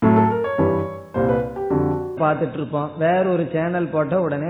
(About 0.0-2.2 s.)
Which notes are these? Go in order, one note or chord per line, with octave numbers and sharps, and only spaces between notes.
A2 F#3 A3 A4
A4
A#4
C#5
G2 E3 G3
C2 A#2 G3 C5
B4
G4
F2 D3 G3 F#4